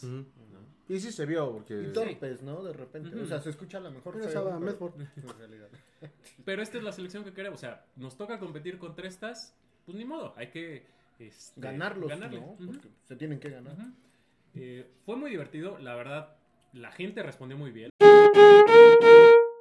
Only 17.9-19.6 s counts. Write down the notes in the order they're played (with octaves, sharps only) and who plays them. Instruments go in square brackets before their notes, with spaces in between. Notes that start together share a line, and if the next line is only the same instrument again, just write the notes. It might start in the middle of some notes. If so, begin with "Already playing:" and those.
[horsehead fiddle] G#4
G#4
A#4
A#4